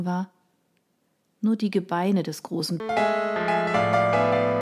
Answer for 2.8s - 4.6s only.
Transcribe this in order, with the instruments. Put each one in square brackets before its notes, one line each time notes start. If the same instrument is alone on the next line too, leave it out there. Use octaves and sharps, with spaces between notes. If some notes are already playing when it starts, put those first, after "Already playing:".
Already playing: [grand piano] A3
F5
G#3 E5 G#5
F3
E5 G#5
E5
A2 D5 F5
D5 F5
B3 E5 G#5
D5 F5